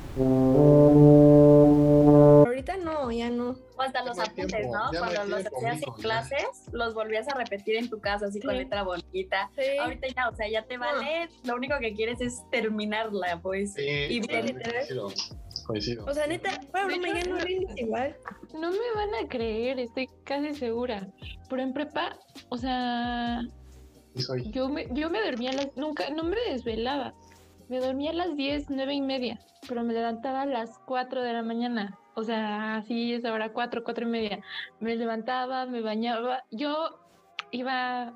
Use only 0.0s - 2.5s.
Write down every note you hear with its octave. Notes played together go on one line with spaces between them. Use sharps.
C3
D3
D3
D3
D3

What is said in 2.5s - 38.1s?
ahorita no, ya no. O hasta los apuntes, ¿no? Cuando los hacías en clases, los volvías a repetir en tu casa, así con letra bonita. Ahorita ya, o sea, ya te vale. Lo único que quieres es terminarla, pues. y bien. Coincido. O sea, neta, bueno, me ya no igual. No me van a creer, estoy casi segura. Pero en prepa, o sea, yo me, yo me dormía a las, nunca, no me desvelaba. Me dormía a las 10, nueve y media, pero me levantaba a las 4 de la mañana. O sea, así es ahora, 4, cuatro y media. Me levantaba, me bañaba. Yo iba,